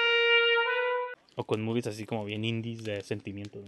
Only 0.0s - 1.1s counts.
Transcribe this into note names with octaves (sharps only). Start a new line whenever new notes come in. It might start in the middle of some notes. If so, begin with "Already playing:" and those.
Already playing: A#4
B4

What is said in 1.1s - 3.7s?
o con movies así como bien indies de sentimientos.